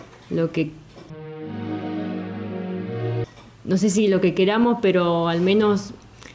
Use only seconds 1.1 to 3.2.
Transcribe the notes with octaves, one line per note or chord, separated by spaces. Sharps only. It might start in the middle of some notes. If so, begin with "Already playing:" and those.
Already playing: D#3
G#2 F#3 A#3 D#4 F#4
G#2 F#3 A#3
A#2 A#3 D#4 F#4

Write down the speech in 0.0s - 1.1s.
lo que,